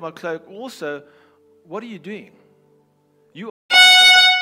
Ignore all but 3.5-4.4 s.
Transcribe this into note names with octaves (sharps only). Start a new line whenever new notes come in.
F#5